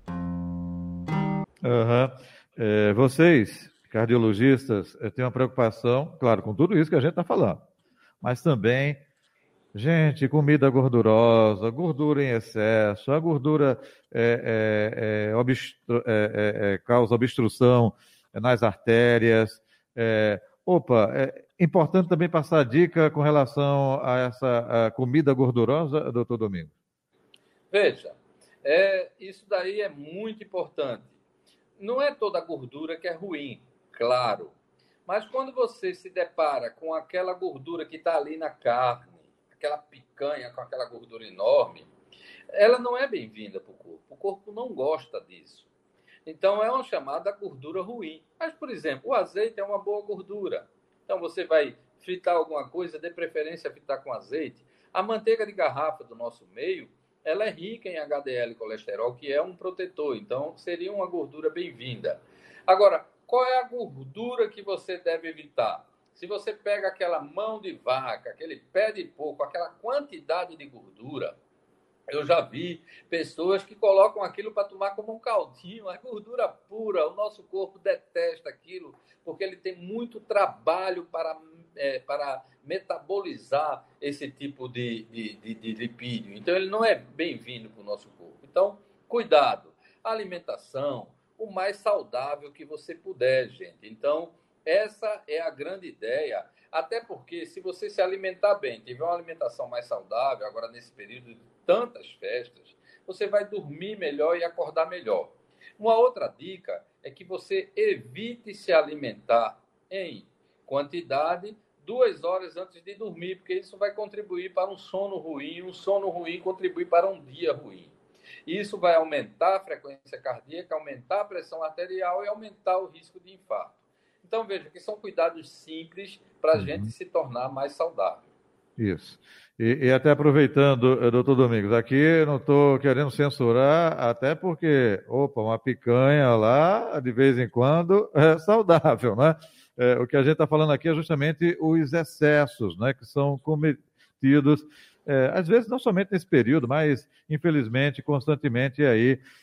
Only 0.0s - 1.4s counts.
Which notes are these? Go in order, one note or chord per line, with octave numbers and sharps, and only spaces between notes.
F2
D#3 G3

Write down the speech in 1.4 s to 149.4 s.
Uhum. É, vocês, cardiologistas, é, têm uma preocupação, claro, com tudo isso que a gente está falando, mas também, gente, comida gordurosa, gordura em excesso, a gordura é, é, é obstru causa obstrução nas artérias. opa, Importante também passar dica com relação a essa a comida gordurosa, doutor Domingo. Veja, é, isso daí é muito importante. Não é toda gordura que é ruim, claro. Mas quando você se depara com aquela gordura que está ali na carne, aquela picanha com aquela gordura enorme, ela não é bem-vinda para o corpo. O corpo não gosta disso. Então é uma chamada gordura ruim. Mas, por exemplo, o azeite é uma boa gordura. Então você vai fritar alguma coisa, de preferência fritar com azeite. A manteiga de garrafa do nosso meio, ela é rica em HDL colesterol, que é um protetor, então seria uma gordura bem-vinda. Agora, qual é a gordura que você deve evitar? Se você pega aquela mão de vaca, aquele pé de porco, aquela quantidade de gordura, Eu já vi pessoas que colocam aquilo para tomar como um caldinho, a gordura pura. O nosso corpo detesta aquilo, porque ele tem muito trabalho para, é, para metabolizar esse tipo de, de, de, de lipídio. Então, ele não é bem-vindo para o nosso corpo. Então, cuidado. Alimentação, o mais saudável que você puder, gente. Então, essa é a grande ideia. Até porque, se você se alimentar bem, tiver uma alimentação mais saudável, agora nesse período de tantas festas, você vai dormir melhor e acordar melhor. Uma outra dica é que você evite se alimentar em quantidade duas horas antes de dormir, porque isso vai contribuir para um sono ruim. Um sono ruim contribui para um dia ruim. Isso vai aumentar a frequência cardíaca, aumentar a pressão arterial e aumentar o risco de infarto. Então, veja que são cuidados simples para a uhum. gente se tornar mais saudável. Isso. E, e até aproveitando, eh, doutor Domingos, aqui não estou querendo censurar, até porque, opa, uma picanha lá, de vez em quando, é saudável, né? É, o que a gente está falando aqui é justamente os excessos, né, que são cometidos, é, às vezes não somente nesse período, mas infelizmente, constantemente aí